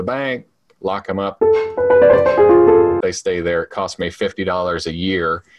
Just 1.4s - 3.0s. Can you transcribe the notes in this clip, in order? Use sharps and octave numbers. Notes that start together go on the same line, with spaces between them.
A4
B4
B4
D5
C5
D5
C5
G#4
F4
A4